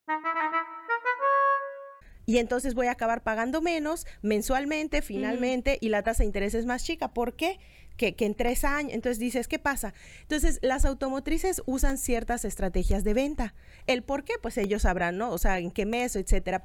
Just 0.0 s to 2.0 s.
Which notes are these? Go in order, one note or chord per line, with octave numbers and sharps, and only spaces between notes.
D#4
E4
E4
D#4
E4
A#4
B4
C#5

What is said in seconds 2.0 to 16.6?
y entonces voy a acabar pagando menos mensualmente, finalmente, y la tasa de interés es más chica. ¿Por qué? Que, que en tres años. Entonces dices, ¿qué pasa? Entonces, las automotrices usan ciertas estrategias de venta. ¿El por qué? Pues ellos sabrán, ¿no? O sea, en qué mes, etcétera.